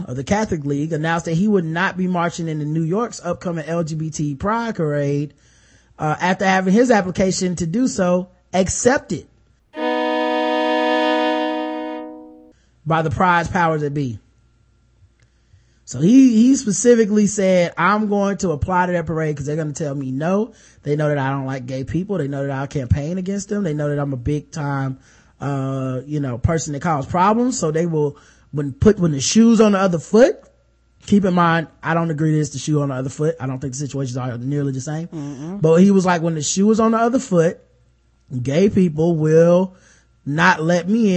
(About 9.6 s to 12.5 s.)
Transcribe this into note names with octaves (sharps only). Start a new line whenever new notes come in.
B3 D#4